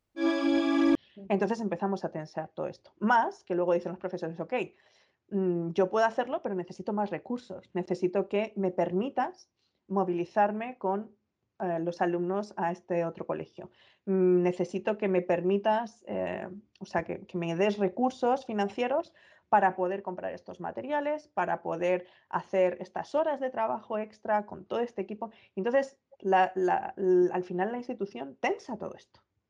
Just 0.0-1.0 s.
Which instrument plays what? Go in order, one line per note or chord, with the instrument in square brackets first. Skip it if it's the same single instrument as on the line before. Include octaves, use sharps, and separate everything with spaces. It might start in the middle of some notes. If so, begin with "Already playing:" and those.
[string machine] C#4 E4 D6 G#6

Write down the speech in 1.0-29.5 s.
Entonces empezamos a tensar todo esto. Más que luego dicen los profesores, ok, mm, yo puedo hacerlo, pero necesito más recursos. Necesito que me permitas movilizarme con los alumnos a este otro colegio. Mm, necesito que me permitas, eh, o sea, que, me des recursos financieros para poder comprar estos materiales, para poder hacer estas horas de trabajo extra con todo este equipo. Entonces, al final la institución tensa todo esto